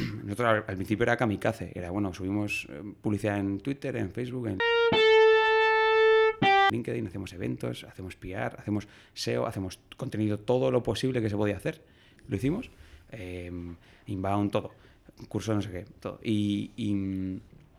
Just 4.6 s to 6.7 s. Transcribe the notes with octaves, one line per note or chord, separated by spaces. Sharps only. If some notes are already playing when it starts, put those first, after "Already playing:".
Already playing: A#4
A4
G4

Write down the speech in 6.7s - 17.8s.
LinkedIn, hacemos eventos, hacemos PR, hacemos SEO, hacemos contenido, todo lo posible que se podía hacer. Lo hicimos, em, inbound, todo, curso, no sé qué, todo. Y, y, mm,